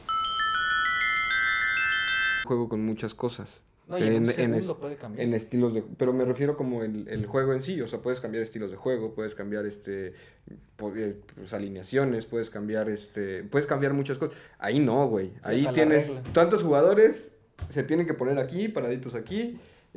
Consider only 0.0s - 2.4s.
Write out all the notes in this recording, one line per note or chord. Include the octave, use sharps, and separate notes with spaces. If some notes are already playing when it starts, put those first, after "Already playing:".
E6
G7
A6
F#6
F#6
B6
C7
C7
G6
A6
A6
E7
G7
G6
G6